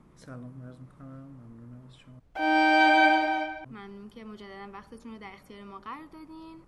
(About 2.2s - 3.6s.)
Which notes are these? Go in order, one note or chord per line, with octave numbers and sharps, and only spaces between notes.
D#4 G5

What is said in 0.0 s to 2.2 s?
سلام عرض می‌کنم. ممنون از شما.